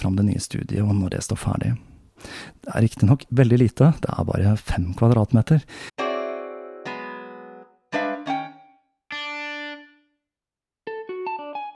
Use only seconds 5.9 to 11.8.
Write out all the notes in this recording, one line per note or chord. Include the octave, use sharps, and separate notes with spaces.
C4 E4 F#4 G#4 C#5 D5
F#3 G#3 B3
G3 G#3 D4 B4 E5 F5
D#3 C#4 F5 G5
D4
A4
F#4
A5
D4
G#5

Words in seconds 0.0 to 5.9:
fram det nye studioet når det står ferdig. Det er riktignok veldig lite, det er bare fem kvadratmeter,